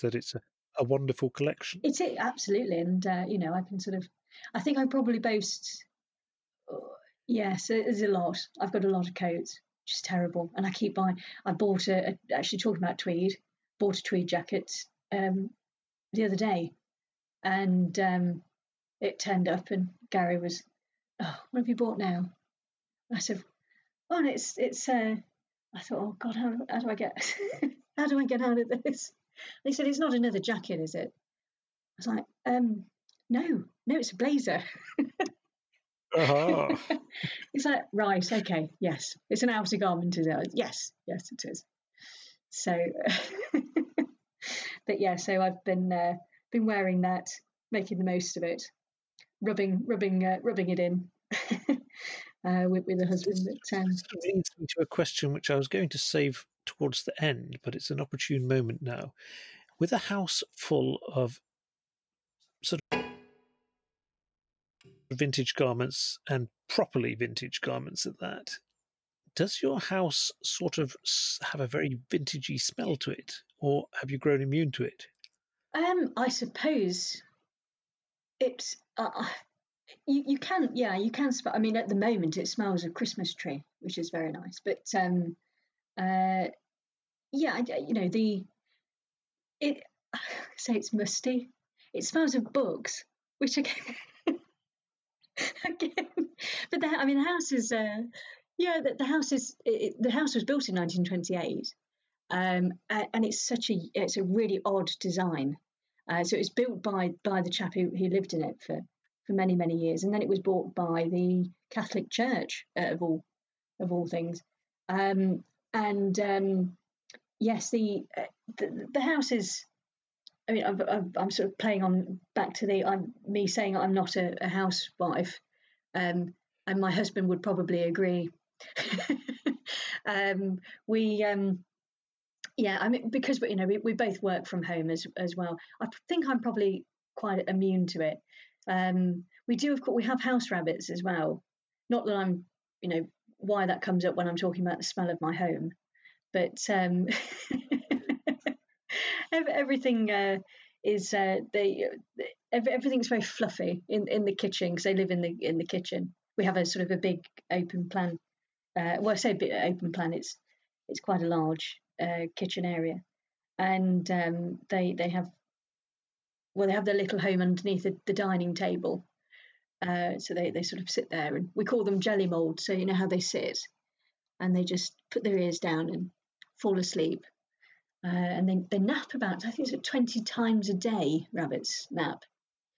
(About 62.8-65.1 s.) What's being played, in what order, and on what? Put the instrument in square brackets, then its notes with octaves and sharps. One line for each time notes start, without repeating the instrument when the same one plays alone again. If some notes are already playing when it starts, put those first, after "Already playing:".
[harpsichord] D3 B3 G#4 B4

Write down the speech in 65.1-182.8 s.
of vintage garments and properly vintage garments at that, does your house sort of have a very vintagey smell to it, or have you grown immune to it? Um, I suppose it's. Uh, you, you can, yeah, you can. Sp- I mean, at the moment, it smells of Christmas tree, which is very nice. But um, uh, yeah, you know, the it say it's musty. It smells of books, which again, again, but the, I mean, the house is, uh, yeah, the, the house is, it, the house was built in 1928, um, and it's such a, it's a really odd design. Uh, so it was built by by the chap who, who lived in it for for many many years, and then it was bought by the Catholic Church uh, of all of all things. Um, and um, yes, the, uh, the, the house is. I mean, I'm, I'm, sort of playing on back to the I'm me saying I'm not a, a housewife, um, and my husband would probably agree. um, we, um, yeah, I mean, because you know we, we both work from home as as well. I think I'm probably quite immune to it. Um, we do, of course, we have house rabbits as well. Not that I'm, you know, why that comes up when I'm talking about the smell of my home, but um, everything uh, is uh, they everything's very fluffy in, in the kitchen because they live in the in the kitchen. We have a sort of a big open plan. Uh, well, I say a bit open plan. It's it's quite a large uh, kitchen area, and um, they they have well they have their little home underneath the, the dining table. Uh, so they, they sort of sit there and we call them jelly mold. So you know how they sit and they just put their ears down and fall asleep. Uh, and they, they nap about, I think it's 20 times a day, rabbits nap.